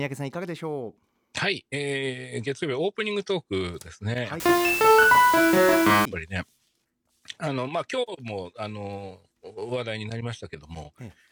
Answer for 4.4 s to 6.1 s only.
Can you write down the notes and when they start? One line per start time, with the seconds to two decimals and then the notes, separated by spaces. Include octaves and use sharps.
4.46 F4
4.65 E7
4.81 A4
4.98 F#6
5.11 B5
5.34 E4
5.53 F#3
5.69 E4
5.86 G#2